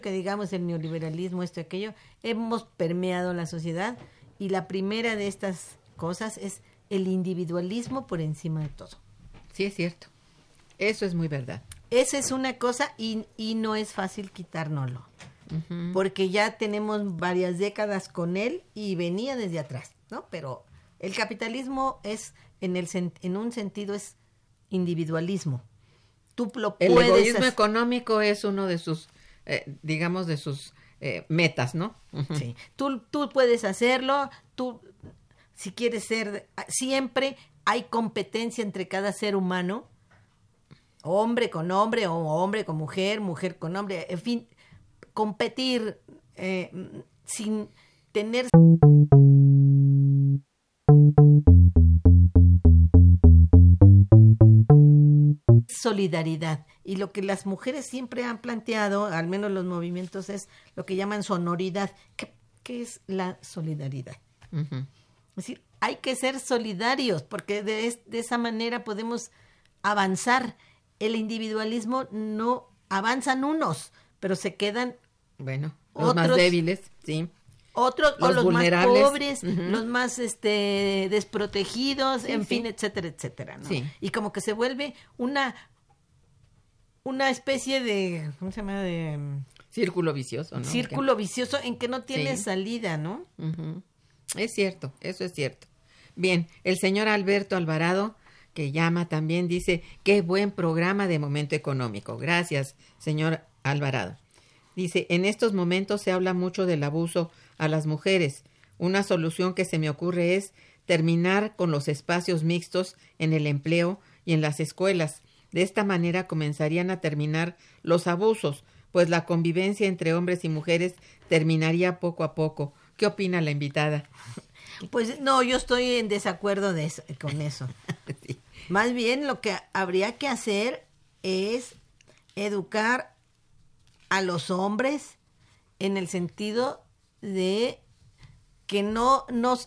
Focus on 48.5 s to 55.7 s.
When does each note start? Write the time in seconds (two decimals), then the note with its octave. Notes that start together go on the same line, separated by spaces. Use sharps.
48.54 E3
48.83 D3
49.12 C#3
50.89 D3
51.18 D3
51.47 F2
51.76 E2
52.05 F2
52.36 F2
52.65 E2
52.94 F2
53.24 E2
53.53 F2
53.82 G2
54.12 A2
54.41 A2
54.70 D3
55.49 A#2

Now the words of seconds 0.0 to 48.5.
que digamos el neoliberalismo, esto y aquello, hemos permeado la sociedad y la primera de estas cosas es el individualismo por encima de todo. Sí, es cierto. Eso es muy verdad. Esa es una cosa y, y no es fácil quitárnoslo, porque ya tenemos varias décadas con él y venía desde atrás, ¿no? Pero el capitalismo es, en, el, sen- en un sentido, es individualismo. Tú lo El puedes egoísmo económico es uno de sus, eh, digamos, de sus eh, metas, ¿no? Sí. Tú, tú puedes hacerlo, tú, si quieres ser, siempre hay competencia entre cada ser humano, hombre con hombre o hombre con mujer, mujer con hombre, en fin, competir eh, sin tener